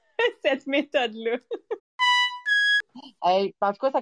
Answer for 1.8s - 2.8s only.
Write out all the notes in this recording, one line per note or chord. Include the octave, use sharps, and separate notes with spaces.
B5
G#6